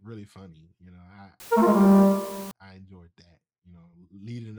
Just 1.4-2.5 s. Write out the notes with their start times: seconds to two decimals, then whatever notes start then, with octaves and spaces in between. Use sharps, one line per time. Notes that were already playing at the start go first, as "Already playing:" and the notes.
1.52 A#4
1.57 A3
1.62 F4
1.67 G#3
1.72 G3